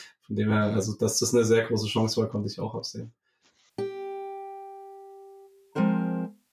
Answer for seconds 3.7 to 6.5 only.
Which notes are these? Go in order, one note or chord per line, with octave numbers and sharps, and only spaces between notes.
G4
F3 G#3 C4 A#4 C5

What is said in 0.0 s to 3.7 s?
Von dem her, also dass das eine sehr große Chance war, konnte ich auch absehen.